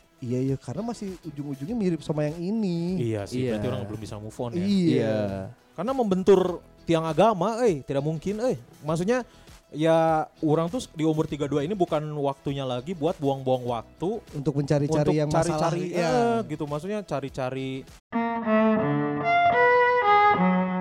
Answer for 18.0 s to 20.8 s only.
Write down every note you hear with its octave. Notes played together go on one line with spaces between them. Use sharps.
A#3
A3
D3
F5
B4
G#4
F#3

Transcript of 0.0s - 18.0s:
iya iya karena masih ujung-ujungnya mirip sama yang ini. iya sih Iya. berarti orang belum bisa move on ya. Iya. Karena membentur tiang agama, eh tidak mungkin, eh. Maksudnya ya orang tuh di umur 32 ini bukan waktunya lagi buat buang-buang waktu Untuk mencari-cari yang masalah. cari-cari Iya. eh, gitu maksudnya cari-cari